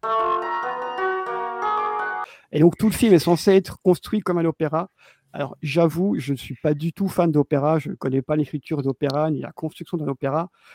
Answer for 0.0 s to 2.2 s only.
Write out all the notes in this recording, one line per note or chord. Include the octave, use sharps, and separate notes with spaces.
A3
F4
A#5
B3
A#5
F#4
A#3
G#4
D6
F#5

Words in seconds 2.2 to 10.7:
Et donc, tout le film est censé être construit comme un opéra. Alors, j'avoue, je ne suis pas du tout fan d'opéra, je ne connais pas l'écriture d'opéra, ni la construction d'un opéra,